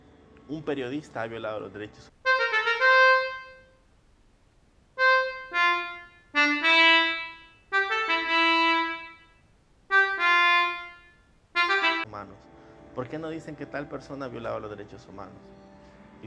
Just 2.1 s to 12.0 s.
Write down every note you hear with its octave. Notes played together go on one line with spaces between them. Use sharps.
C5
A#4
A4
A#4
C5
C5
F4
D4
E4
G4
A4
E4
E4
G4
F4
F4
G4
E4